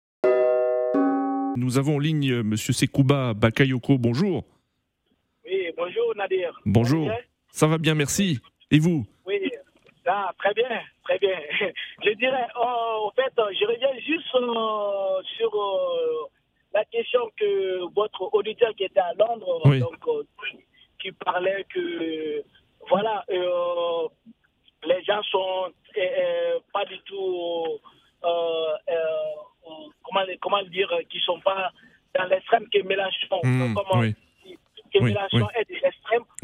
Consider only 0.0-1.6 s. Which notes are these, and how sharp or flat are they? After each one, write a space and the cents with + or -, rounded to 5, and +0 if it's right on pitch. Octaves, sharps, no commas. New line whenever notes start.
F#4 +45 B4 -5 D#5 +5
C#4 -5 G4 +0